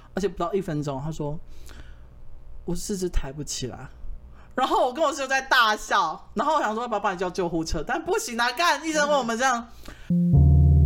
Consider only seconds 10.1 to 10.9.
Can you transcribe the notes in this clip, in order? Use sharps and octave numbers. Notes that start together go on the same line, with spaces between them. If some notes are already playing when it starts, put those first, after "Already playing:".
Already playing: F3
D#2 C#3